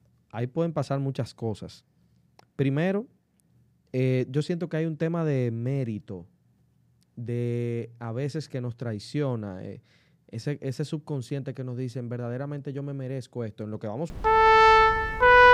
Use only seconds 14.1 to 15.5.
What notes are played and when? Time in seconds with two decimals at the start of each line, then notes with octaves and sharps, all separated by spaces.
14.26 A4
15.22 B4